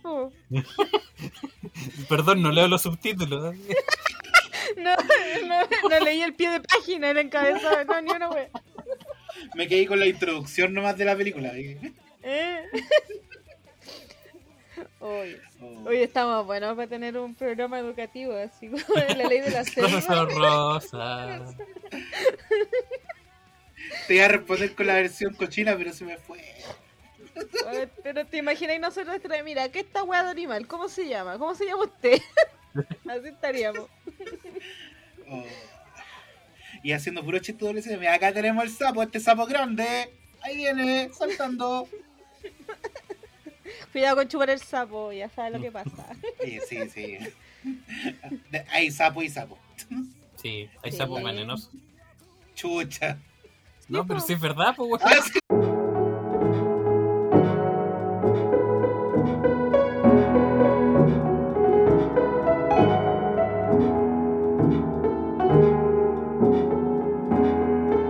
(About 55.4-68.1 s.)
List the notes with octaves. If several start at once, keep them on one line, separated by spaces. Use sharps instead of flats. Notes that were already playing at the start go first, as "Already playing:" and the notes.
A2 F#3 A3 G#4
F#4
A4
A2 E3 G#3 G#4
G#4
G#2 D#3 F#3 A3 F#4
A2 F#3 A3 G#4
B4
B4
E2 D#3 A3 B4
B4
C#5
E2 B2 G#3 C#5
B4
B4
C#5
D#2 D#3 F#3 C#5
F#4
G#4
F#4
G#4
C#2 C#3 E3 G#3 A4
B4
E5
G#5
G#2 D#3 F#3 A3 F#5
F#5
E5
E2 C#3 E3 G#3 G#4
A4
G#4
D#2 C#3 E3 A4
A4
F#4
D#2 D#3 G#3 G#4
E2 C#3 F#3 A3 G#4
A4
G#4
E2 C#3 G#3 G#4
G#4
A4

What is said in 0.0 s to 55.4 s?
pues. Perdón, no leo los subtítulos. No, no, no leí el pie de página, era encabezado. No, ni una wea. Me quedé con la introducción nomás de la película. Eh. Oye, oh. hoy estamos buenos para tener un programa educativo, así como la ley de la selva. horrorosas. Te iba a responder con la versión cochina, pero se me fue. Pero te imaginas nosotros trae, mira, ¿qué esta weá de animal? ¿Cómo se llama? ¿Cómo se llama usted? Así estaríamos. Oh. Y haciendo puro chiste doble acá tenemos el sapo, este sapo grande. Ahí viene, saltando. Cuidado con chupar el sapo, ya sabes lo que pasa. Sí, sí, sí. Hay sapo y sapo. Sí, hay Sí. sapos venenosos. Chucha. No, pero sí es verdad, pues. Ah, sí,